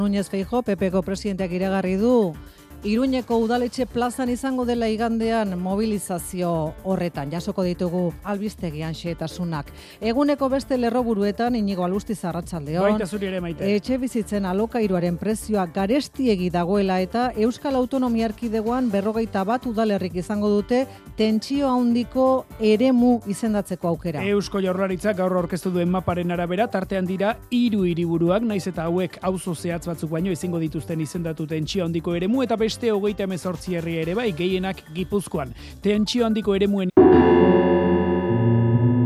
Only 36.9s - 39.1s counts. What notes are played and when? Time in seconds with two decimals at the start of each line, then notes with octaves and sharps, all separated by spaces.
36.97 F2 F#4
37.12 F2
37.40 F#3
37.84 F#3
38.29 A#2
38.73 B2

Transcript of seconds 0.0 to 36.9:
Núñez Feijo PPko presidenteak iragarri du Iruñeko udaletxe plazan izango dela igandean mobilizazio horretan jasoko ditugu albistegian xeetasunak. Eguneko beste lerroburuetan inigo alusti zarratsaldeon. Etxe bizitzen alokairuaren prezioa garestiegi dagoela eta Euskal Autonomia Erkidegoan berrogeita bat udalerrik izango dute tentsio handiko eremu izendatzeko aukera. Eusko Jaurlaritzak gaur aurkeztu duen maparen arabera tartean dira hiru hiriburuak naiz eta hauek auzo zehatz batzuk baino ezingo dituzten izendatu tentsio handiko eremu eta beste beste hogeita emezortzi herri ere bai gehienak gipuzkoan. Tentsio handiko eremuen